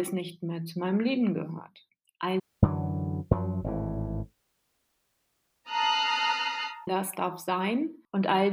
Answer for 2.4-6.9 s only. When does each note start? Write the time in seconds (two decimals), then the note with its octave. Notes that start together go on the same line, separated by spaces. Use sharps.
2.62 F#2 D3 E3 F#3
3.31 F#2 F3 F#3
3.64 G#1 A2 E3
5.70 A5 A#5 D#6 F6 F#6 C7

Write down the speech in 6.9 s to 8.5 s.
das darf sein und all